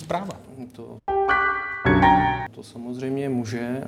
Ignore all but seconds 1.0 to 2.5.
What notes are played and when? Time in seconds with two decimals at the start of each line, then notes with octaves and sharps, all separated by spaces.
1.08 G4
1.28 C#6 D6 F#6 G6 B6
1.85 B1 F#2 D3 F#3 G#6 C#7
2.02 G5 A#5 A6 A#6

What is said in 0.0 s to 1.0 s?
zpráva. To,